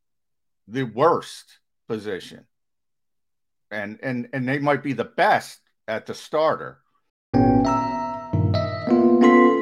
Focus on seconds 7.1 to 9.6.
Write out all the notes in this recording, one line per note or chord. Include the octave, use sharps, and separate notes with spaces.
G#1 A#2 B3 C#4 G5
E5 A#5 E6
G2 A#2 D#3
D#5 E5
A#3 B3 F4
B3 C#4 F4 A4 C6 B6